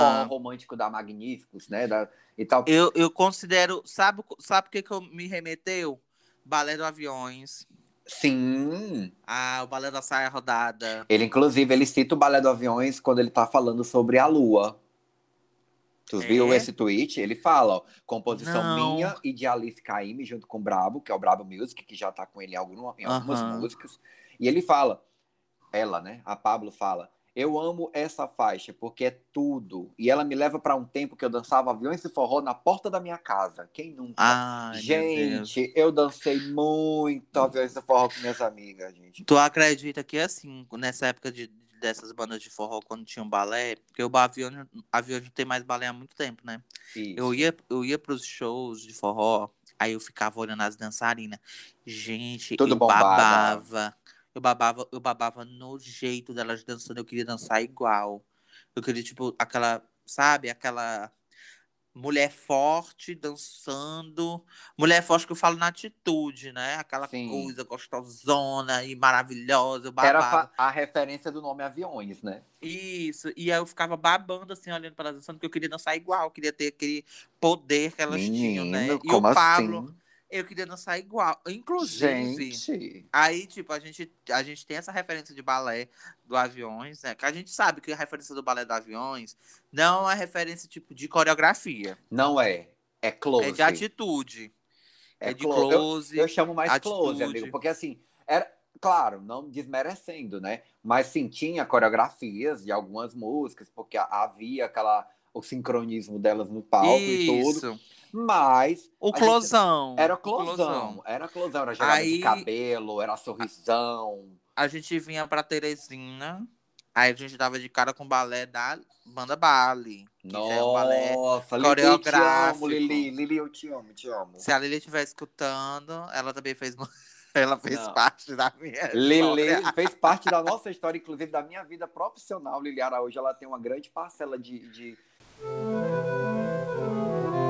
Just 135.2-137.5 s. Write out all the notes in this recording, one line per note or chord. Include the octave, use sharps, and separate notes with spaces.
C3 A4
A3
E3 B4
C5
C3 B4
C3 B4
A3
E3 C5
C3
C3 B4
A#4
A3 A4
G#4
E3
F#4
C3
E4
C3 F4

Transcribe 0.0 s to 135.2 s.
forró romântico da Magníficos, né? Da, e tal. Eu, eu considero. Sabe, sabe o que, que eu me remeteu? Balé do Aviões. Sim. Ah, o balé da saia rodada. Ele, inclusive, ele cita o balé do aviões quando ele tá falando sobre a lua. Tu É? viu esse tweet? Ele fala, ó, composição Não. minha e de Alice Caymmi junto com o Brabo, que é o Brabo Music, que já tá com ele em, alguma- em algumas músicas. E ele fala, ela, né? A Pablo fala, eu amo essa faixa porque é tudo. E ela me leva pra um tempo que eu dançava aviões de forró na porta da minha casa. Quem nunca? Ai, gente, eu dancei muito aviões de forró com minhas amigas, gente. Tu acredita que assim, nessa época de, dessas bandas de forró, quando tinha um balé, porque o avião, avião não tem mais balé há muito tempo, né? Isso. Eu ia, eu ia pros shows de forró, aí eu ficava olhando as dançarinas. Gente, Tudo eu bombada. babava. Eu babava, eu babava no jeito delas dançando, eu queria dançar igual. Eu queria, tipo, aquela, sabe, aquela mulher forte dançando. Mulher forte que eu falo na atitude, né? Aquela Sim. coisa gostosona e maravilhosa. Eu Era a referência do nome aviões, né? Isso, e aí eu ficava babando assim, olhando para elas dançando, porque eu queria dançar igual, eu queria ter aquele poder que elas tinham, né? Menino, E como o Pablo, assim? Eu queria dançar igual. Inclusive, Gente. aí, tipo, a gente, a gente tem essa referência de balé do Aviões, né? Que a gente sabe que a referência do balé do Aviões não é referência, tipo, de coreografia, Não é. É close. é de atitude. É, de clo- eu- close. Eu, chamo mais close, atitude. amigo. Porque assim, era. Claro, não desmerecendo, né? Mas sim, tinha coreografias de algumas músicas, porque havia aquela. O sincronismo delas no palco e tudo. Mas. O a gente- closão. Era o closão. Era closão. Era Aí- de cabelo, era sorrisão. a gente vinha pra Teresina, aí a gente dava de cara com o balé da banda Bali. Já é um balé. Nossa, Lili, eu te amo, Lili. Lili, eu te amo, te amo. Se a Lili estiver escutando, ela também fez. Ela fez Não. parte da minha. Lili história. fez parte da nossa história, inclusive da minha vida profissional. Lili Araújo, ela tem uma grande parcela de, de,